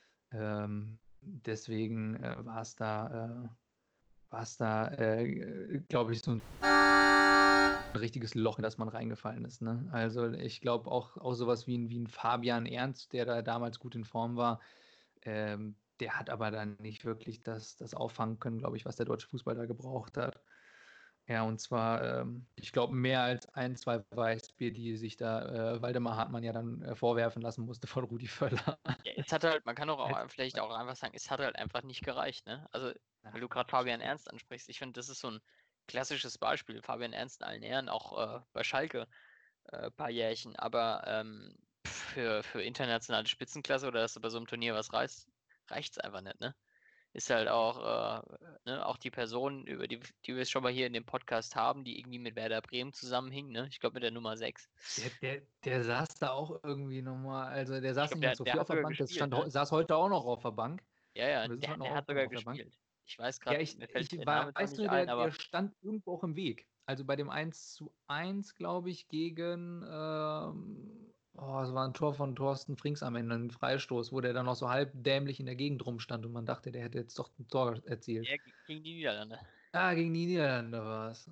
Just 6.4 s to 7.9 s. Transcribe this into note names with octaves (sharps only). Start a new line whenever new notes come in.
D4 G4 F#5 G#5 A#5 F6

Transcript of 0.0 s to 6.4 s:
Ähm, deswegen äh, war es da, äh, war es da, äh, glaube ich, so ein